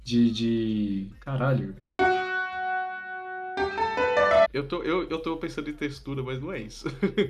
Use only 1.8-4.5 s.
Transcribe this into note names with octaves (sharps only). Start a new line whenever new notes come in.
F#4
G4
A4
B4
D5
E5